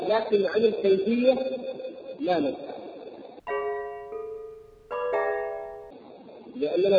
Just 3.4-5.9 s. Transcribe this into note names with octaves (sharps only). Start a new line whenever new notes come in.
G#4 C#5 F5 B5
A4
B4 D5 B5 D6
G#4 D5 E5 G5 A#5